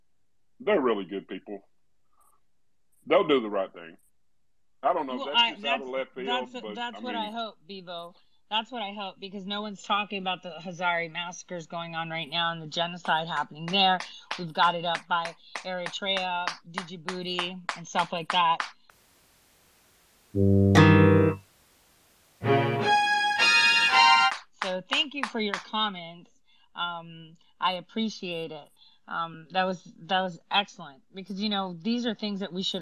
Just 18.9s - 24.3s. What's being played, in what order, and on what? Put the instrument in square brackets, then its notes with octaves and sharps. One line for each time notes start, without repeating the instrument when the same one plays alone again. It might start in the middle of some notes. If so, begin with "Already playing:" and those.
[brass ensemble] G2
[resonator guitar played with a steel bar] D#3 E3
[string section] A#2 C#3
G#5 G#6
A#5 D#6 F6 G#6 A6
G5 A#5 C6 F6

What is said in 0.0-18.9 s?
they're really good people. They'll do the right thing. I don't know. Well, that's I, just out of left field, that's but that's I what mean, I hope, Bevo. That's what I hope because no one's talking about the Hazara massacres going on right now and the genocide happening there. We've got it up by Eritrea, Djibouti, and stuff like that.